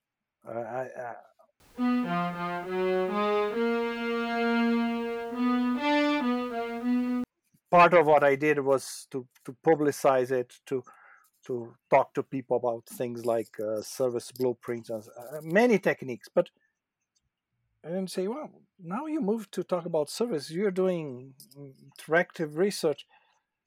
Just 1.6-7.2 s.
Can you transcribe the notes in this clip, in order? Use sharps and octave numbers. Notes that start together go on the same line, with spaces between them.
B3
F3
F3
F#3
G#3
A#3
B3
D4
B3
A#3
B3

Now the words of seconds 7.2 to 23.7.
part of what I did was to to publicize it to to talk to people about things like uh, service blueprints and uh, many techniques, but and say, well, now you move to talk about service. You're doing interactive research.